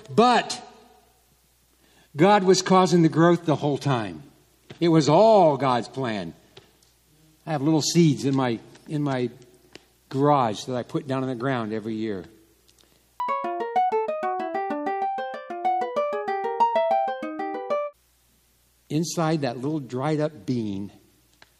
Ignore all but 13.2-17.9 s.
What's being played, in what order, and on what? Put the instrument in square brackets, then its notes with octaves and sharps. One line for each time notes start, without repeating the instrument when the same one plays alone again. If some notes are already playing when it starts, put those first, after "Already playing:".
Already playing: [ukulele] B5
C#5
F4
A#4
F#5
A4
D#5
F#4
E4
G4
D4
G4
G5
C5
D5
F4
F#5
B4
D5
G#4
G4
A#4
A#5
E5
G5
C5
D#4
G4
B4
D5